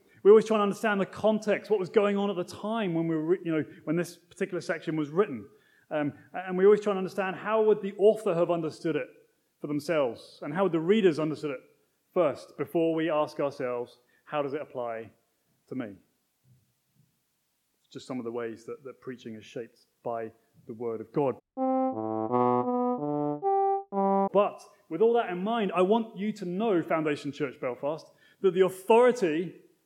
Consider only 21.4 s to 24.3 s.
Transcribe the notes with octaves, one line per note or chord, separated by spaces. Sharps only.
C4
A2
B2
B3
D3
G4
G3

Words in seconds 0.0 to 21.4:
We always try and understand the context, what was going on at the time when, we were, you know, when this particular section was written. Um, and we always try and understand how would the author have understood it for themselves, and how would the readers understood it first before we ask ourselves, how does it apply to me? It's just some of the ways that, that preaching is shaped by the Word of God.